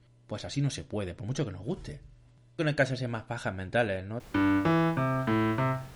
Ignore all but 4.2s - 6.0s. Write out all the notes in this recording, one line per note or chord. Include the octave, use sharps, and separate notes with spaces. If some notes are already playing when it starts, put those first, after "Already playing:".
G2
E3
C3
A2
C3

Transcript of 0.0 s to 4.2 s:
pues así no se puede, por mucho que nos guste. No hay que hacerse más pajas mentales, ¿no?